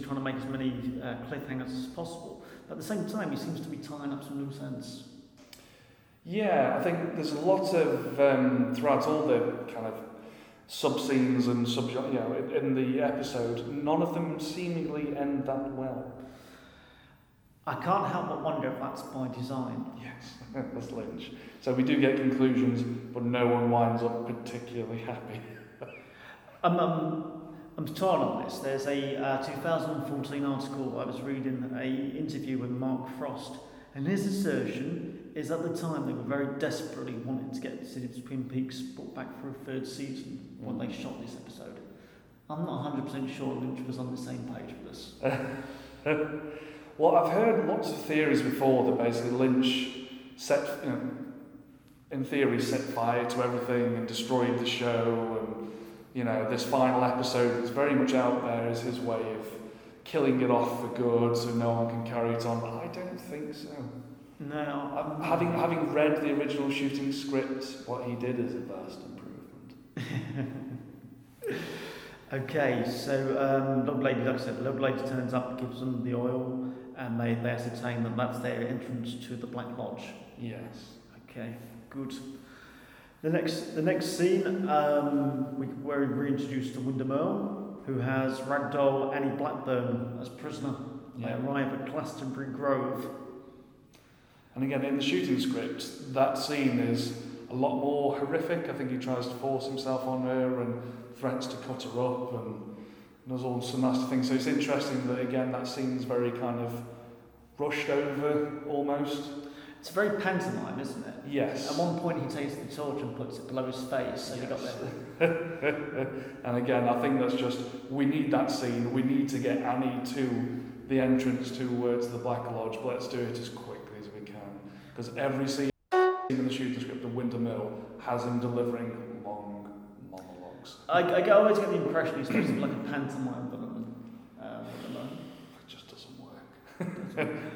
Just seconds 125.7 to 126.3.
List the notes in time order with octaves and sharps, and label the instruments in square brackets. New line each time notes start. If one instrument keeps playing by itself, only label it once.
[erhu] F#4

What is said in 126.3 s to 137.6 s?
in the shooting script of Windom Earle has him delivering long monologues. I, I always get the impression he's supposed to be like a pantomime villain. Um, at the moment. It just doesn't work.